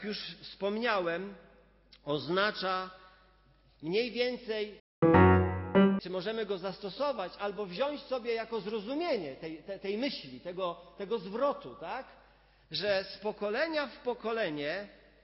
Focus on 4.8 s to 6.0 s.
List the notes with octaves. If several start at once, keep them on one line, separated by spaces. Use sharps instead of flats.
E3
F#2 F#3
G3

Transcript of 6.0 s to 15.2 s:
czy możemy go zastosować, albo wziąć sobie jako zrozumienie tej, tej, tej myśli, tego, tego zwrotu, tak? Że z pokolenia w pokolenie